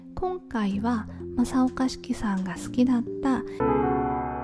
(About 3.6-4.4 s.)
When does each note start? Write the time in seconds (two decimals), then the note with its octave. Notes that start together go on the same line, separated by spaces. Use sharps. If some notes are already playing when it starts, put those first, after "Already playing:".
Already playing: C#2 B2 A4 B4
3.68 G#4
3.83 F#4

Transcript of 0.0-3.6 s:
今回は正岡子規さんが好きだった